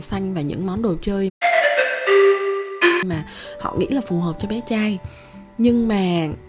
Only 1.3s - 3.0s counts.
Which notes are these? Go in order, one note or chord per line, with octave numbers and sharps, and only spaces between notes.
F5
E5
D5
C5
G4
F4